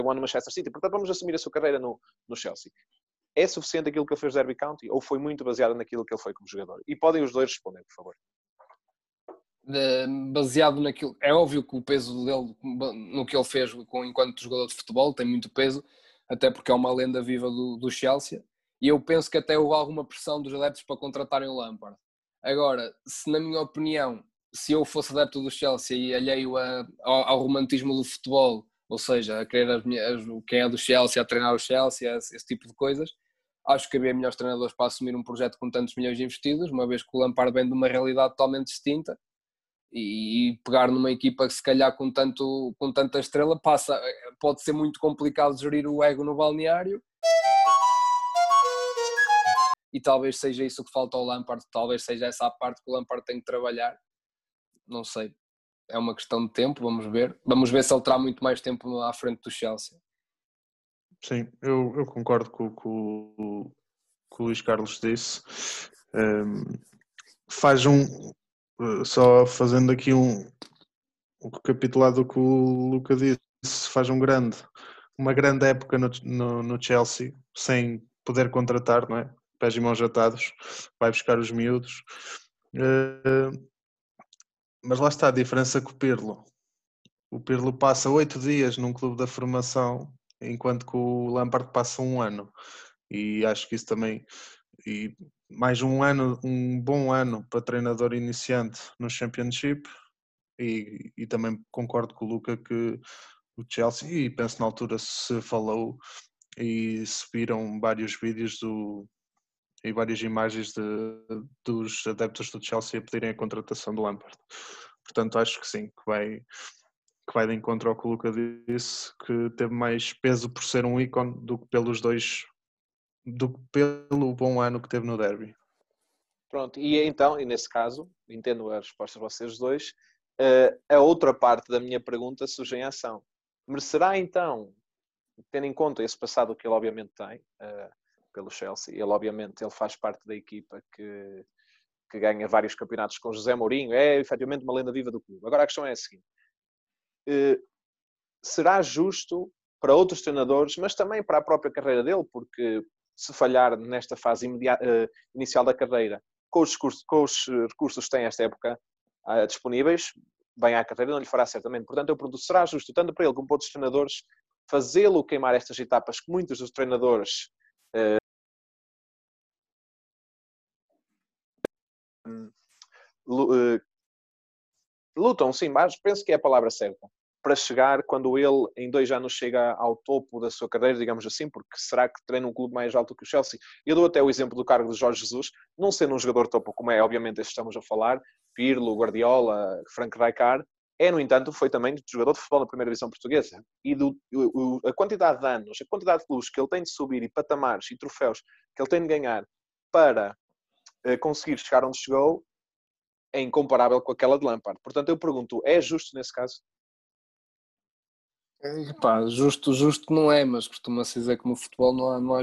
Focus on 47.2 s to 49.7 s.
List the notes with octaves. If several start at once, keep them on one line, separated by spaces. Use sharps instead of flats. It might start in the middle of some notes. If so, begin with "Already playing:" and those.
E5
G5
C#6
B5
F5
C#6
B4
A#4
G#6
G#5
F#5
C6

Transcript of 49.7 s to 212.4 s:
e talvez seja isso que falta ao Lampard, talvez seja essa a parte que o Lampard tem que trabalhar, não sei, é uma questão de tempo, vamos ver, vamos ver se ele terá muito mais tempo à frente do Chelsea. Sim, eu, eu concordo com, com, com o Luís Carlos disse, um, faz um, só fazendo aqui um, o recapitulado que o Luca disse, faz um grande, uma grande época no, no, no, Chelsea, sem poder contratar, não é? Pés e mãos atados, vai buscar os miúdos. Mas lá está a diferença com o Pirlo. O Pirlo passa oito dias num clube da formação, enquanto que o Lampard passa um ano. E acho que isso também. E mais um ano, um bom ano para treinador iniciante no Championship, e, e também concordo com o Luca que o Chelsea, e penso na altura se falou e se viram vários vídeos do, e várias imagens de, dos adeptos do Chelsea a pedirem a contratação do Lampard. Portanto, acho que sim, que vai, que vai de encontro ao que o Luca disse, que teve mais peso por ser um ícone do que pelos dois, do que pelo bom ano que teve no derby. Pronto, e então, e nesse caso, entendo a resposta de vocês dois, uh, a outra parte da minha pergunta surge em ação. Merecerá então, tendo em conta esse passado que ele obviamente tem uh, pelo Chelsea, ele obviamente ele faz parte da equipa que, que ganha vários campeonatos com José Mourinho, é efetivamente uma lenda viva do clube. Agora a questão é a seguinte: uh, será justo para outros treinadores, mas também para a própria carreira dele, porque se falhar nesta fase inicial da carreira, com os, com os recursos que tem esta época, uh, disponíveis, bem à carreira, não lhe fará certamente. Portanto, eu pergunto, será justo, tanto para ele como para outros treinadores, fazê-lo queimar estas etapas que muitos dos treinadores uh, lutam, sim, mas penso que é a palavra certa para chegar quando ele em dois anos chega ao topo da sua carreira, digamos assim, porque será que treina um clube mais alto que o Chelsea? Eu dou até o exemplo do cargo de Jorge Jesus, não sendo um jogador topo como é, obviamente, este estamos a falar, Pirlo, Guardiola, Frank Rijkaard, é, no entanto, foi também jogador de futebol na primeira divisão portuguesa. E do, o, a quantidade de anos, a quantidade de luz que ele tem de subir e patamares e troféus que ele tem de ganhar para uh, conseguir chegar onde chegou é incomparável com aquela de Lampard. Portanto, eu pergunto, é justo nesse caso? Epá, justo, justo não é, mas costuma-se dizer que no futebol não há, não há